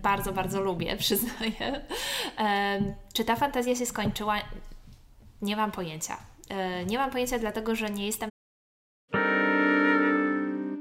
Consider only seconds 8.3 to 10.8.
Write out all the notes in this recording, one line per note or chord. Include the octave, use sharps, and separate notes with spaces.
G3 C4 D4 D#4 A4 A#4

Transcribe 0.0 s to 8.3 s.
bardzo, bardzo lubię, przyznaję. czy ta fantazja się skończyła? Nie mam pojęcia. E, nie mam pojęcia, dlatego że nie jestem